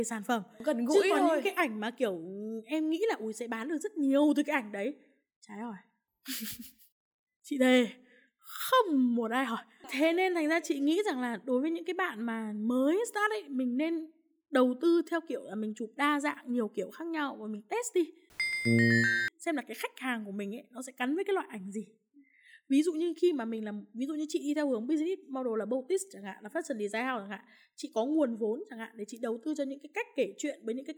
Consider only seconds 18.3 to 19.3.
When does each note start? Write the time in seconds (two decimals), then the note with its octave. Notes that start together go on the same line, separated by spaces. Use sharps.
18.40 C7
18.53 C7
18.65 A#2 C7
18.79 A#6
18.90 A6
19.04 G6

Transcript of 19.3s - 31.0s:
xem là cái khách hàng của mình ấy, nó sẽ cắn với cái loại ảnh gì. Ví dụ như khi mà mình làm, ví dụ như chị đi theo hướng business model là boutique chẳng hạn, là fashion design house chẳng hạn, chị có nguồn vốn chẳng hạn để chị đầu tư cho những cái cách kể chuyện với những cái